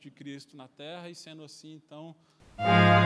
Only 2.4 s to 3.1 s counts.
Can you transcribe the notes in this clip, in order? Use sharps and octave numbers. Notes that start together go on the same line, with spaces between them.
G#2 F3 G#3 F5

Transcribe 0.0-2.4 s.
de Cristo na terra e sendo assim, então,